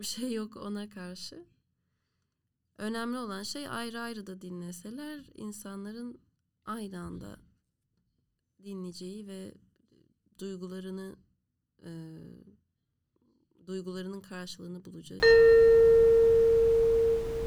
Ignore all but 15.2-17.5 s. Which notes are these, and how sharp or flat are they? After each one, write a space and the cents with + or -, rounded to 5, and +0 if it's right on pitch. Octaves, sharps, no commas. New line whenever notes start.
A#4 -35